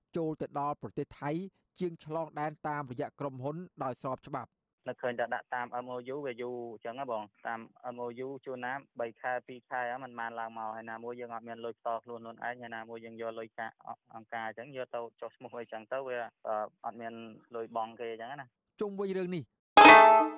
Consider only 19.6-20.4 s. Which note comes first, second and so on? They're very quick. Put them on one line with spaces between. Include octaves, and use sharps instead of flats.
G#4 A4 D#4 A3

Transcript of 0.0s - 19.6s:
ចូលទៅដល់ប្រទេសថៃជាងឆ្លងដែនតាមរយៈក្រុមហ៊ុនដោយស្របច្បាប់ នៅឃើញតែដាក់តាម MOU វាយូរអញ្ចឹងហ៎បងតាម MOU ជួនណា3ខែ2ខែហ្នឹងมันបានឡើងមកហើយណាមួយយើងអត់មានលុយផ្ទាល់ខ្លួនខ្លួនឯងហើយណាមួយយើងយកលុយចាក់ អង្គការអញ្ចឹងយកទៅចុះឈ្មោះអីចឹងទៅវាអត់មានលុយបង់គេអញ្ចឹងណាជុំវិញរឿងនេះ